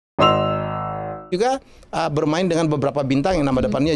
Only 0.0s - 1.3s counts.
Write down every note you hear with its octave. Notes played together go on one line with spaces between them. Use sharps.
G#1 D#5 C6 E6 F7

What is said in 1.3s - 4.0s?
juga uh, bermain dengan beberapa bintang yang nama Hmm. depannya